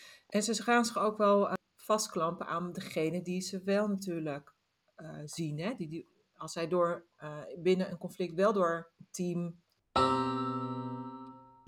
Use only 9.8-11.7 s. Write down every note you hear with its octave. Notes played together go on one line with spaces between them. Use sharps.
B2 C4 G4 A#5 E6